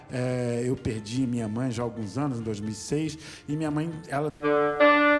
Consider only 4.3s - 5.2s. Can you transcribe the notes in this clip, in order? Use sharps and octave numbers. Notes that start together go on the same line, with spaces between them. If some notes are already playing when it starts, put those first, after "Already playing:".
D3
D4